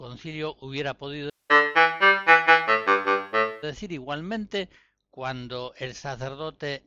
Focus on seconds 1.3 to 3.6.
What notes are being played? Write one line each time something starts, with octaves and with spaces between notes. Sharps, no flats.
D3
E3
G3
E3
E3
A2
G2
G2
A2